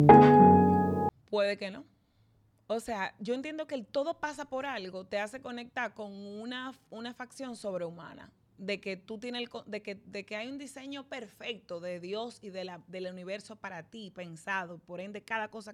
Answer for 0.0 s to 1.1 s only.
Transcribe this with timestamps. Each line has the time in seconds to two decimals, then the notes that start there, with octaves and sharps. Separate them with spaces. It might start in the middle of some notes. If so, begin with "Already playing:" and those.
Already playing: D3
0.09 B3 G#4 G#5
0.39 F#2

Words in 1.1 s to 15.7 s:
puede que no. O sea, yo entiendo que el todo pasa por algo te hace conectar con una, una facción sobrehumana de que tú tienes el, de que, de que hay un diseño perfecto de Dios y de la, del universo para ti pensado, por ende cada cosa